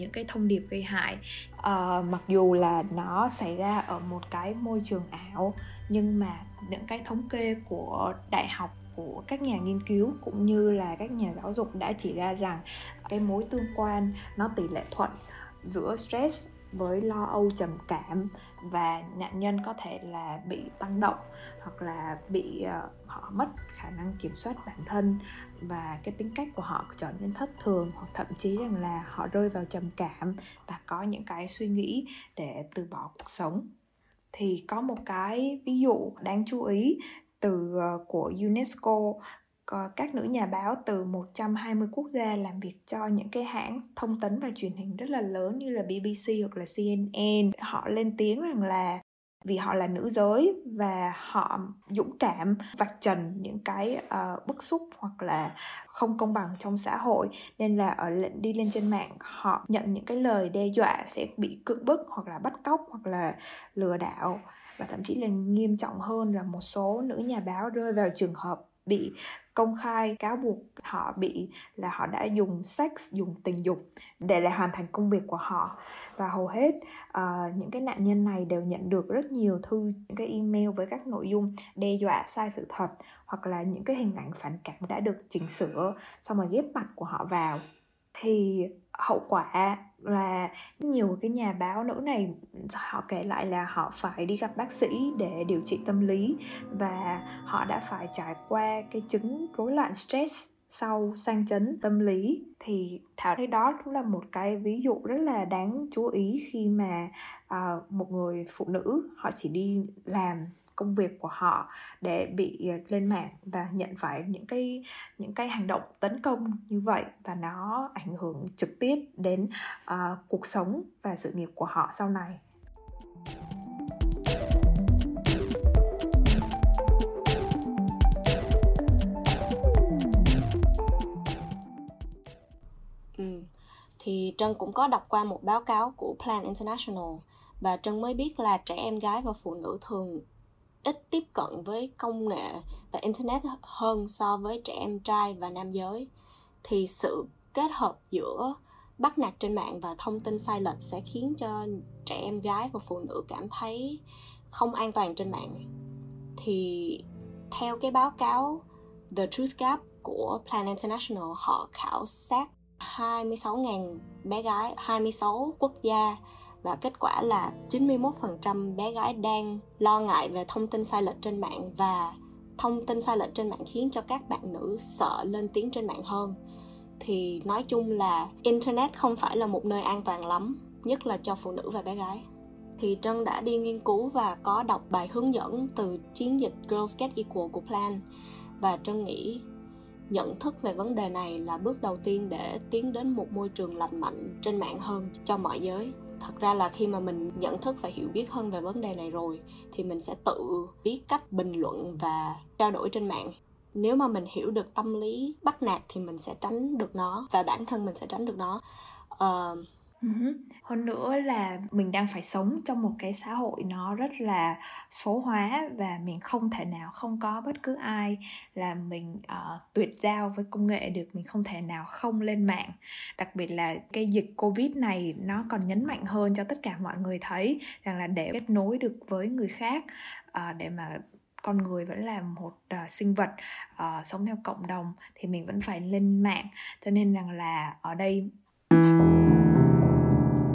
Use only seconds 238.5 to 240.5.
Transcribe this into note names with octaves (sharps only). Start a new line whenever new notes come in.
E3
E1
D2
C3
E1
D2